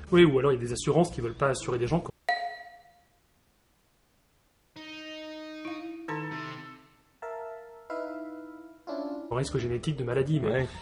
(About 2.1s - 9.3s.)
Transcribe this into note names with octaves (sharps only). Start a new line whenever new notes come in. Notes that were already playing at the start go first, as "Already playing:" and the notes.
F5
D#4
E4 F5
D#3 D#4 A4 C6
C3
A#4 E5 F5 A5
D#4 E4 B4 E5 F5
C#4 D4 E4 F4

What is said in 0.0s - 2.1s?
Oui, ou alors il y a des assurances qui veulent pas assurer des gens qui